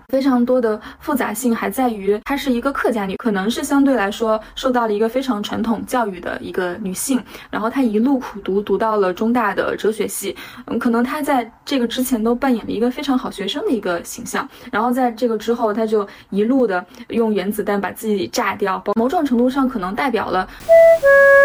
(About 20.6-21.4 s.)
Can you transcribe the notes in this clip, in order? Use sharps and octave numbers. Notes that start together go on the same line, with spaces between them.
E5
C#5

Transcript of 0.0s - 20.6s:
非常多的复杂性还在于，她是一个客家女，可能是相对来说受到了一个非常传统教育的一个女性，然后她一路苦读，读到了中大的哲学系，嗯，可能她在这个之前都扮演了一个非常好学生的一个形象，然后在这个之后，她就一路的用原子弹把自己炸掉，某种程度上可能代表了。